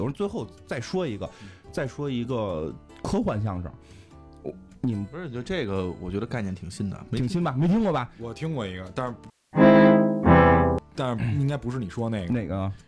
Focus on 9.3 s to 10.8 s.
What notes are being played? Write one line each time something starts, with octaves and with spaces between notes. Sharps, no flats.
D#3 G#3 C4 E4
E2 C3 E3 G3